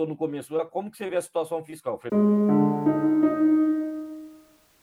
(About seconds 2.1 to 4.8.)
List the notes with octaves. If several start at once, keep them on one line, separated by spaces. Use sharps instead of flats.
G#3
D3
D#4
D#4